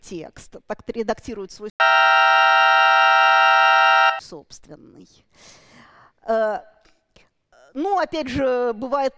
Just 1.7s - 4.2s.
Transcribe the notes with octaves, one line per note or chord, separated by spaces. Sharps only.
E5 G5 A#5 F6